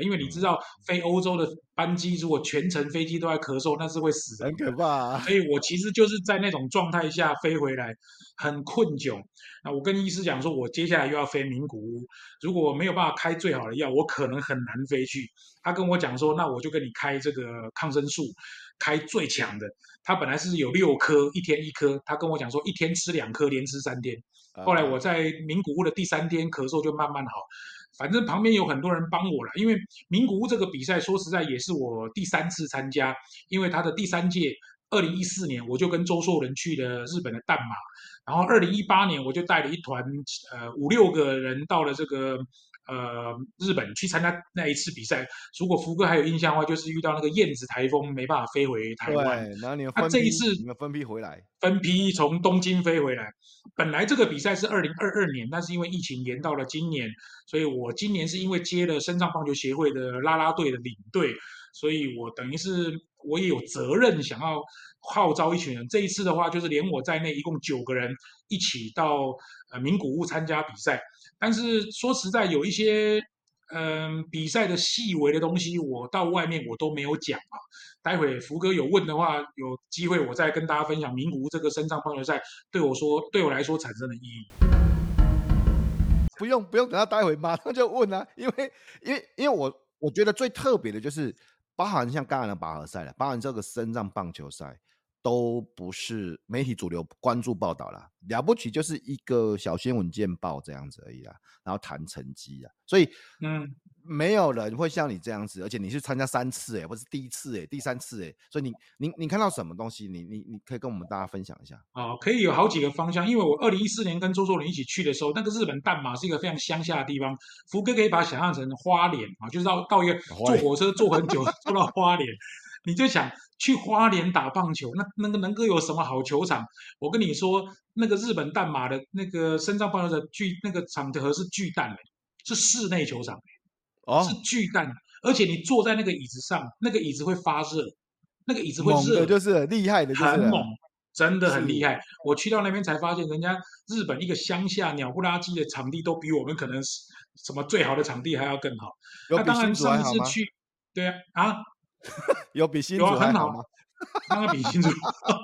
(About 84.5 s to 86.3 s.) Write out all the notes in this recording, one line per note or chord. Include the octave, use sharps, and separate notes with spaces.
F#3
E3
D#3
D#3
E3
D#3
D#3
E3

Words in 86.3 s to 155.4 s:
不用不用，等他待会马上就问啊，因为因为因为我我觉得最特别的就是，包含像刚才的拔河赛了，包含这个身上棒球赛。都不是媒体主流关注报道啦，了不起就是一个小新闻见报这样子而已啦，然后谈成绩啊，所以嗯，没有人会像你这样子，而且你是参加三次诶、欸，不是第一次诶、欸，第三次诶、欸，所以你你你看到什么东西？你你你可以跟我们大家分享一下啊，可以有好几个方向，因为我二零一四年跟周作人一起去的时候，那个日本淡马是一个非常乡下的地方，福哥可以把它想象成花莲啊，就是到到一个坐火车坐很久 坐到花莲。你就想去花莲打棒球，那那个能够有什么好球场？我跟你说，那个日本淡马的那个深藏棒球的巨那个场地是巨蛋，是室内球场，哦，是巨蛋，而且你坐在那个椅子上，那个椅子会发热，那个椅子会热，就是厉害的，很猛，真的很厉害。我去到那边才发现，人家日本一个乡下鸟不拉几的场地都比我们可能什么最好的场地还要更好。那当然上次去，对啊啊。有比新竹还好吗？那个比新竹，